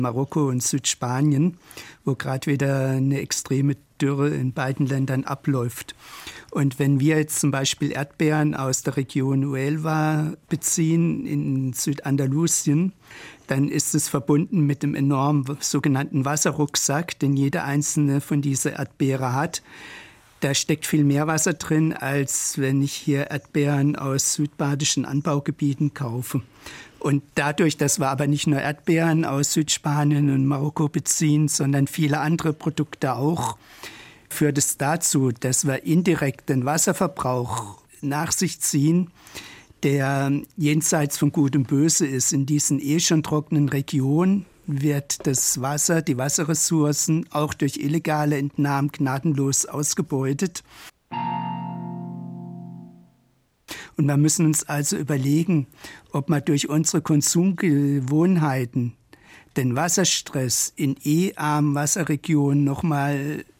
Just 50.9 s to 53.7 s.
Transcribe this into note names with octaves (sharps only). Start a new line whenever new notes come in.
C3 F3 A#3 A5 A#5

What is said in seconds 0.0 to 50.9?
Marokko und Südspanien, wo gerade wieder eine extreme Dürre in beiden Ländern abläuft. Und wenn wir jetzt zum Beispiel Erdbeeren aus der Region Huelva beziehen in Südandalusien, dann ist es verbunden mit dem enormen sogenannten Wasserrucksack, den jeder einzelne von dieser Erdbeere hat. Da steckt viel mehr Wasser drin, als wenn ich hier Erdbeeren aus südbadischen Anbaugebieten kaufe. Und dadurch, dass wir aber nicht nur Erdbeeren aus Südspanien und Marokko beziehen, sondern viele andere Produkte auch, führt es dazu, dass wir indirekt den Wasserverbrauch nach sich ziehen, der jenseits von Gut und Böse ist. In diesen eh schon trockenen Regionen wird das Wasser, die Wasserressourcen auch durch illegale Entnahmen gnadenlos ausgebeutet.